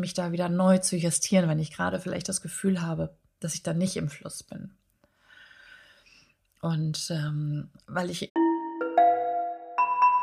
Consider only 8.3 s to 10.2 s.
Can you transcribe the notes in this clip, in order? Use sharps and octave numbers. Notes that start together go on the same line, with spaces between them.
E4
B4
F5
B5
B5